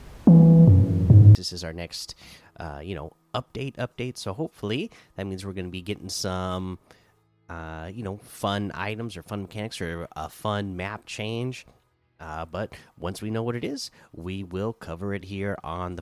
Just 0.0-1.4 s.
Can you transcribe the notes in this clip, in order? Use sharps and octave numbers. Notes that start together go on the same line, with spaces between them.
E3
F#2
G#2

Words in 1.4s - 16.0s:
This is our next, uh, you know, update update. So hopefully that means we're going to be getting some, uh, you know, fun items or fun mechanics or a fun map change. Uh, but once we know what it is, we will cover it here on the